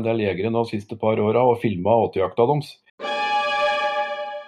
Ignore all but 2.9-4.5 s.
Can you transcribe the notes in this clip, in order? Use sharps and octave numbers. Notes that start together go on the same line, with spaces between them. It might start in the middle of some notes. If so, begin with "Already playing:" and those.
D5 G#5